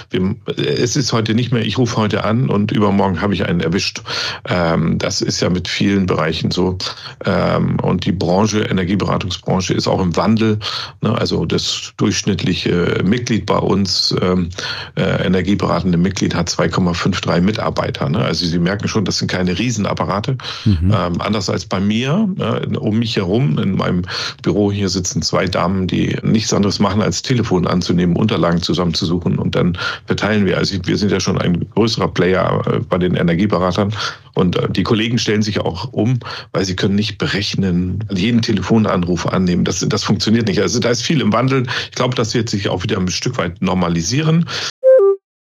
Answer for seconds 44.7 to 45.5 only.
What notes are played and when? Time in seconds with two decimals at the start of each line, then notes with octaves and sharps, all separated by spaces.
44.84 C5
44.99 G4